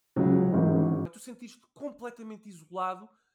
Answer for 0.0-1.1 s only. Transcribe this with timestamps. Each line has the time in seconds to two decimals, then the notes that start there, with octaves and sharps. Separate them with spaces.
0.16 C#2 C#3 F#3
0.52 G#1 G#2 E3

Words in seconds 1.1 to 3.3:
É tu sentiste completamente isolado,